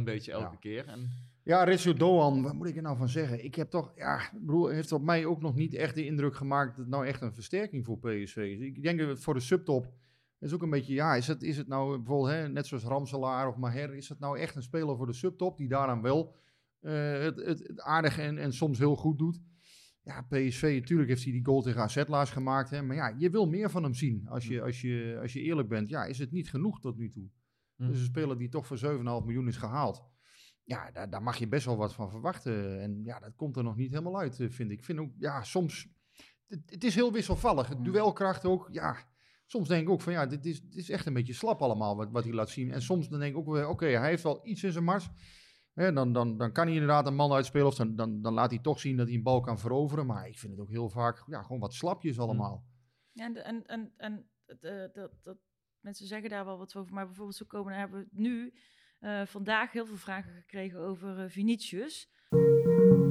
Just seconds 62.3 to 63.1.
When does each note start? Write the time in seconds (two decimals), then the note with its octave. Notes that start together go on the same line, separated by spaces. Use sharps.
62.32 C#3 F3 A#4
62.65 F3 A#4
62.78 F#3
62.91 C#3 F3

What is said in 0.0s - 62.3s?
een beetje elke Ja. keer. En Ja, Ritsu Doan, wat moet ik er nou van zeggen? Ik heb toch, ja, bedoel, heeft op mij ook nog niet echt de indruk gemaakt dat het nou echt een versterking voor PSV is. Ik denk dat het voor de subtop is ook een beetje, ja, is het, is het nou bijvoorbeeld, hè, net zoals Ramselaar of Maher, is het nou echt een speler voor de subtop die daaraan wel eh, het, het, het aardig en, en soms heel goed doet? Ja, PSV, natuurlijk heeft hij die goal tegen AZ laatst gemaakt, hè, maar ja, je wil meer van hem zien. Als je, als je, als je eerlijk bent, ja, is het niet genoeg tot nu toe. Hm. Dus een speler die toch voor 7,5 miljoen is gehaald. Ja, daar, daar mag je best wel wat van verwachten. En ja, dat komt er nog niet helemaal uit, eh, vind ik. Ik vind ook, ja, soms... Het, het is heel wisselvallig. Het duelkracht ook, ja... Soms denk ik ook van, ja, dit is, dit is echt een beetje slap allemaal wat, wat hij laat zien. En soms dan denk ik ook weer, oké, hij heeft wel iets in zijn mars. Hè, dan, dan, dan kan hij inderdaad een man uitspelen. Of dan, dan, dan laat hij toch zien dat hij een bal kan veroveren. Maar ik vind het ook heel vaak, ja, gewoon wat slapjes allemaal. Ja, en, en, en, en de- dat, dat, mensen zeggen daar wel wat over. Maar bijvoorbeeld zo komen hebben we nu eh, vandaag heel veel vragen gekregen over eh, Vinicius.